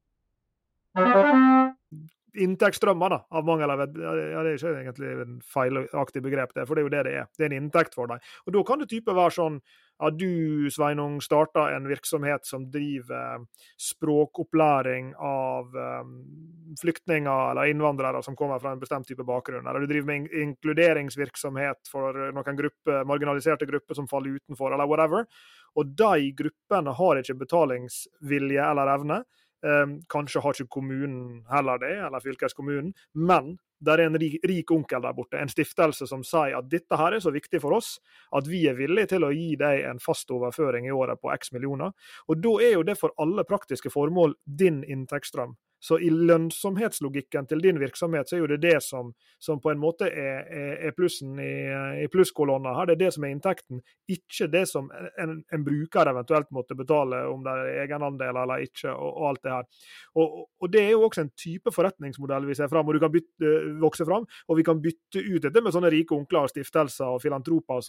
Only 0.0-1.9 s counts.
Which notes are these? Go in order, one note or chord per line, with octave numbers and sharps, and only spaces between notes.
F#3
B3
G3
D4
C4